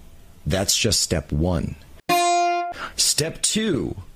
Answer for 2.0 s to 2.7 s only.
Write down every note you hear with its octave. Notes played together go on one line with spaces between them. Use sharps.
F4